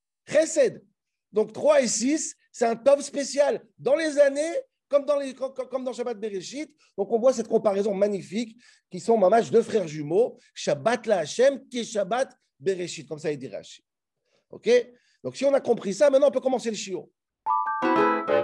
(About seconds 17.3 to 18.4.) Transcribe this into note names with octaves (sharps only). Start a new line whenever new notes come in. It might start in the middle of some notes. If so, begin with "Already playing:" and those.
A5 B5 D6
A5 D6 G6
B3 C4 E4 F#4
A3 G#4 B4 E6
D2 A#2 G#3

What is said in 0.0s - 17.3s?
Chesed. Donc 3 et 6, c'est un Tov spécial. Dans les années, comme dans, comme dans Shabbat Bereshit, donc on voit cette comparaison magnifique qui sont deux frères jumeaux, Shabbat la Hashem, qui est Shabbat Bereshit, comme ça il dit Rashi. Ok? Donc si on a compris ça, maintenant on peut commencer le chiot.